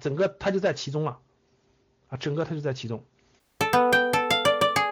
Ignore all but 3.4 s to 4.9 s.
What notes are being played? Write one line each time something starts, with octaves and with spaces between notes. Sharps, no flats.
A4
B3
G5
A4
F5
D5
D5
G#4